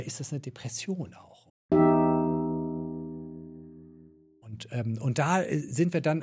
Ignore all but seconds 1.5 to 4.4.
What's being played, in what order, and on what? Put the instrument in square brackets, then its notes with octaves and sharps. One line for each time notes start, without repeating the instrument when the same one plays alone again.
[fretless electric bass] E2 [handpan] D#4 G4 E5